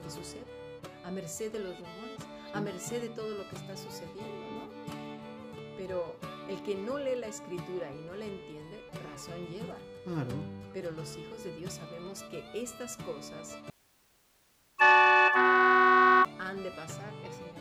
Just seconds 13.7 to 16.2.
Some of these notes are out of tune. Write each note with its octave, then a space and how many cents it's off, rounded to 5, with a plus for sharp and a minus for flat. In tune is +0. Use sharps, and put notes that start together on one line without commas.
F#4 +0 D5 +5 A5 -25
B3 +45 F#4 +0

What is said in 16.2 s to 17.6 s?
han de pasar, el Señor